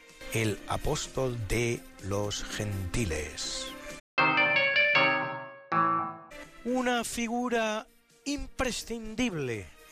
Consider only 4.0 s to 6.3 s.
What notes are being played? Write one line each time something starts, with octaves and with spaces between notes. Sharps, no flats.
C3 D#3 C5
D5
C#5
D5
C3 D#3 C#5
A2 E3